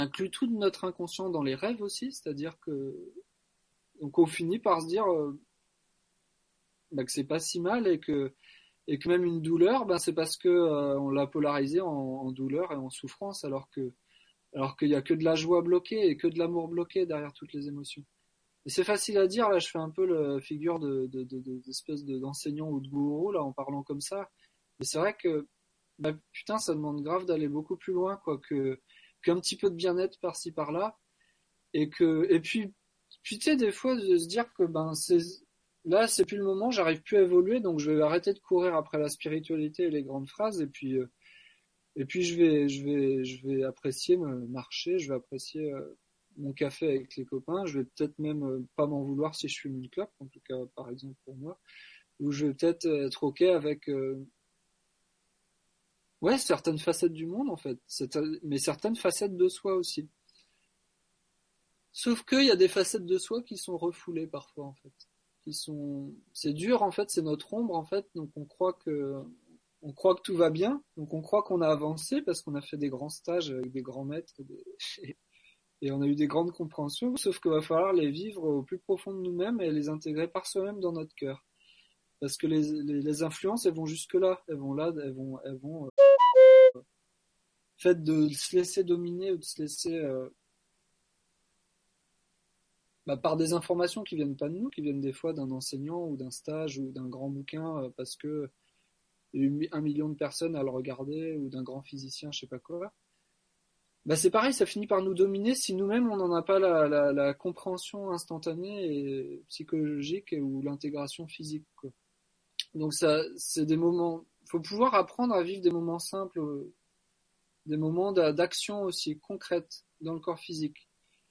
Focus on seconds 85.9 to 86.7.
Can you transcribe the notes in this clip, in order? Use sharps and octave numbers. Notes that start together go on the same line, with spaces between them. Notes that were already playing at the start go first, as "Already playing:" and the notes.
C#5
B5
C5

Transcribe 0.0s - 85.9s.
inclut tout notre inconscient dans les rêves aussi, c'est-à-dire que donc on finit par se dire euh, bah, que c'est pas si mal et que et que même une douleur, ben c'est parce que euh, on l'a polarisé en, en, douleur et en souffrance, alors que alors qu'il y a que de la joie bloquée et que de l'amour bloqué derrière toutes les émotions. Et c'est facile à dire, là je fais un peu la figure de d'espèce de, d'enseignant ou de gourou là en parlant comme ça. Mais c'est vrai que bah, putain ça demande grave d'aller beaucoup plus loin quoi que qu'un petit peu de bien-être par-ci par-là et que et puis puis tu sais des fois de se dire que ben c'est là c'est plus le moment, j'arrive plus à évoluer, donc je vais arrêter de courir après la spiritualité et les grandes phrases, et puis euh, et puis je vais je vais je vais apprécier marcher, je vais apprécier euh, mon café avec les copains, je vais peut-être même euh, pas m'en vouloir si je suis une clope, en tout cas par exemple pour moi, ou je vais peut-être être ok avec ouais certaines facettes du monde en fait, mais certaines facettes de soi aussi. Sauf qu'il y a des facettes de soi qui sont refoulées parfois en fait. Sont, c'est dur en fait, c'est notre ombre en fait, donc on croit que, on croit que tout va bien, donc on croit qu'on a avancé parce qu'on a fait des grands stages avec des grands maîtres on a eu des grandes compréhensions, sauf qu'il va falloir les vivre au plus profond de nous-mêmes et les intégrer par soi-même dans notre cœur, parce que les, les, influences elles vont jusque là, elles vont là, elles vont, elles vont,